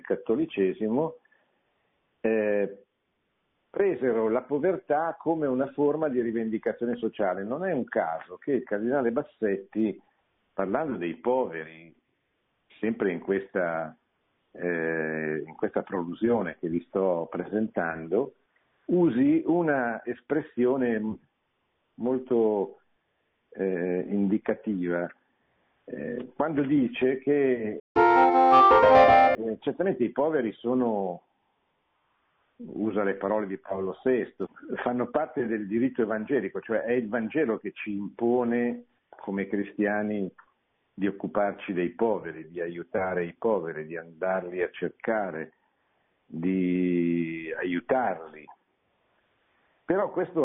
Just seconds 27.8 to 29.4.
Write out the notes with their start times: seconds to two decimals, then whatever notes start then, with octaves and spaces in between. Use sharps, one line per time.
27.96 F4 A4 A#4
28.15 C4
28.33 C4
28.52 G4
28.70 A4 A#4 C5
28.83 C5 D#5
28.89 C4
28.95 D5 F5
29.08 C4 D5 F5